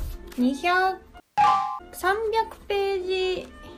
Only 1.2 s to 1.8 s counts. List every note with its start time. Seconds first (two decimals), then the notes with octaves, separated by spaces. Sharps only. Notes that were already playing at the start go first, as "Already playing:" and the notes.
1.38 G#5
1.41 G5
1.44 D6
1.47 C6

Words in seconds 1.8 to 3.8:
300ページ